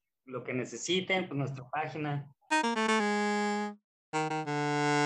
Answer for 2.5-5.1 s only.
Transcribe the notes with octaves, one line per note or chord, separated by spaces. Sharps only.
D#4
A#3
A3
A3
G#3
D#3
D#3
D3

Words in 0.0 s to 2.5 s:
Lo que necesiten, pues nuestra página,